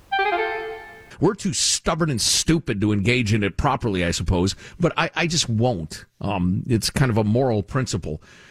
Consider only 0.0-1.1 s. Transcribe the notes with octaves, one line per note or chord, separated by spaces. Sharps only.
G5
G4
G#4
F4
A4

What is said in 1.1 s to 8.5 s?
We're too stubborn and stupid to engage in it properly, I suppose, but I, I just won't. Um, it's kind of a moral principle.